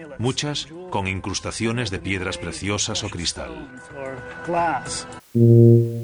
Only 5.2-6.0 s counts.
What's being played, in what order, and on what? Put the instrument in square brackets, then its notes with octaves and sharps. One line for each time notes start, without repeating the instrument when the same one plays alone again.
[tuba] A#2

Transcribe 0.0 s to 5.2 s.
muchas con incrustaciones de piedras preciosas o cristal.